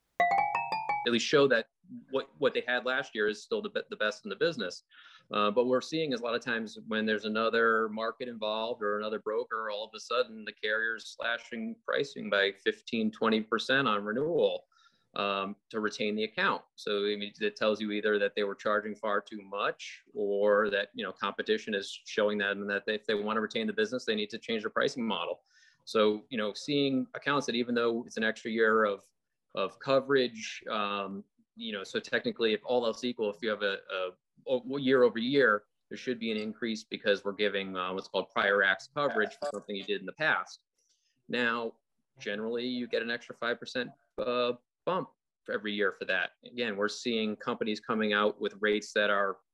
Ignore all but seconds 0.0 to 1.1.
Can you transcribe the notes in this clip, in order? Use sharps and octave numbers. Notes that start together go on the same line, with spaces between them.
F5
G5
G#5
A#5
A5
G#5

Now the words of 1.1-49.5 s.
at least show that what what they had last year is still the, the best in the business. Uh, but we're seeing is a lot of times when there's another market involved or another broker, all of a sudden the carrier's slashing pricing by 15, 20% on renewal um, to retain the account. So I mean, it tells you either that they were charging far too much or that, you know, competition is showing them that if they want to retain the business, they need to change their pricing model. So, you know, seeing accounts that even though it's an extra year of, of coverage, um, you know, so technically if all else equal, if you have a, a year over year, there should be an increase because we're giving uh, what's called prior acts coverage for something you did in the past. Now, generally, you get an extra 5% uh, bump every year for that. Again, we're seeing companies coming out with rates that are